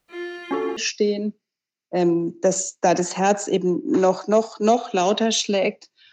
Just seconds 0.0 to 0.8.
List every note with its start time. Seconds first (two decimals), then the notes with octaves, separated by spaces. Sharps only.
0.10 F4
0.51 C#4 F#4 A4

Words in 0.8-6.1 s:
stehen, ähm, dass da das Herz eben noch, noch, noch lauter schlägt